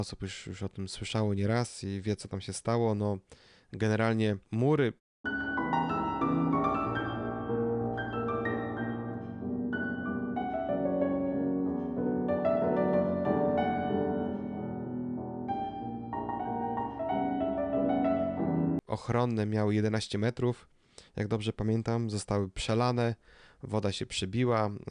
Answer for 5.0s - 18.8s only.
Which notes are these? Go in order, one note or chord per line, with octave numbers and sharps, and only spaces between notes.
C#2 F#6
F#6
C#3 E3 B3 B5
A#5
C#2 E6
C#3 E3 B3 D6
A#1 C#6
D6
E6
A#2 A#3
G6
A#1
A#2 A#3
A#1
G6
A#2 A#3 E6
D6
A#1 A#6
A#2 A#3 G6
F#1
E2 B2 G3 A#3
F#1 F#6
E2 B2 G3 A#3 D6
C#2 F#5
E5
C#3 F#3 A#3 D5
C#5
C#2 C#5
C#3 F#3 A#3
E2
D3 F#3 B3
E2 D5
E5
D3 F#3 B3
D5
F#1 D5
E2 D3 G3 D5
F#1 F#5
E2 D3 G3
E1
E2 B2
E1
E2 B2
A#1 G5
A#2 A#3
A#1 A#5
A#5
F#5
A#2 A#3 G5
G5
C#2 A#5
E5
C#3 G3 B3 F#5
C#2 E5
D5
C#3 G3 B3 E5
F#5
F#1 E5
E2 C#3 E3 G3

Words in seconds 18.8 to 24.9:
ochronne miały 11 metrów, jak dobrze pamiętam, zostały przelane, woda się przybiła,